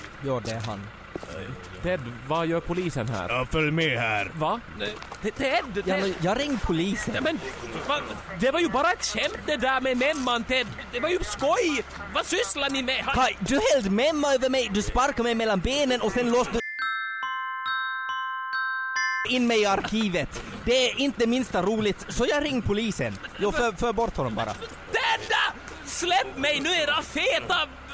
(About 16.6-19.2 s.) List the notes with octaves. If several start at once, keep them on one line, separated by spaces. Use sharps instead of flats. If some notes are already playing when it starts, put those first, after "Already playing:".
Already playing: A6 C7
E6 G6
C6
E6 G6
C6
E6 G6
C6 A6 C7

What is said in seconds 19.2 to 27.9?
in mig i arkivet. Det är inte minsta roligt, så jag ringde polisen. Jo, för, för bort honom bara. Ted! Släpp mig nu era feta...